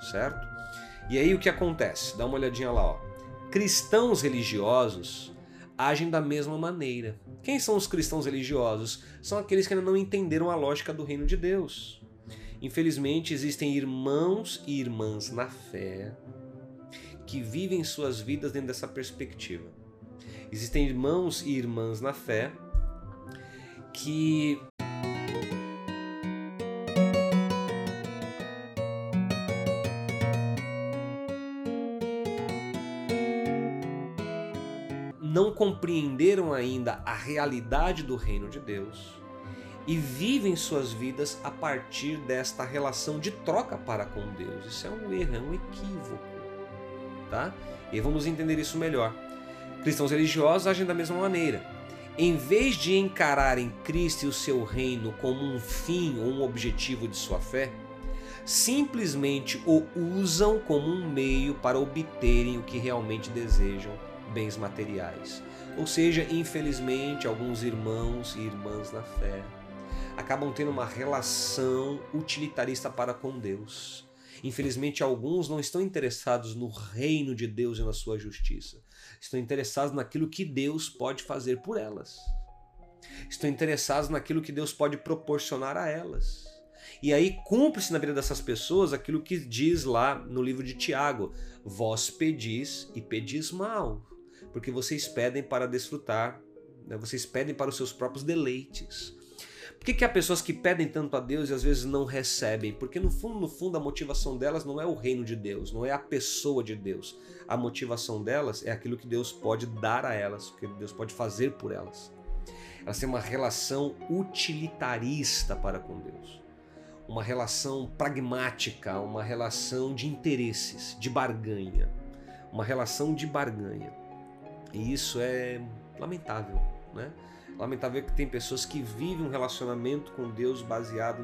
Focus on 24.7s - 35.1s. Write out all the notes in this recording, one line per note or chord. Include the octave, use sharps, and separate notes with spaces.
B2 E4
F#4
D#4
G#4
A#4
G#4
F#3 B4
D#4
F#3
A#3
D#5
F#3 C#5
C#5
F#3 B4
B4
A#2 A#4
F#4
B3 E4
E4
A#2 D#5
A#2 C#5
F#3
D#5
A#2 C#5
C#5
A#2 D#5
C#5
A#2
D#5
B2 C#5
C#4
C#4
A#3
A#3 A#4
G#4
B2
F#4
B2 E4
A#3 F#4
C#3
E3
G#3 E4
C#3 E4
C#3